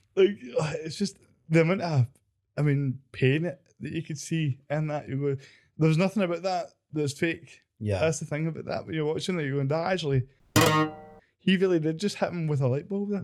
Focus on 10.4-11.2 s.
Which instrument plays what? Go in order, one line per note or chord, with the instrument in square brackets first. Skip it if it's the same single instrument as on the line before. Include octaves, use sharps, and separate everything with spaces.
[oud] D#3
E3
D#3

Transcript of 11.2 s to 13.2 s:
he really did just hit him with a light bulb there.